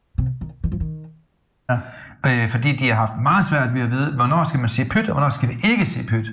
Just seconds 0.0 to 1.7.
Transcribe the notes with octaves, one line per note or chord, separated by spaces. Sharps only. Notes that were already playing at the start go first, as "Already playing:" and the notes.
C3
D#3
D#3
F3
D#3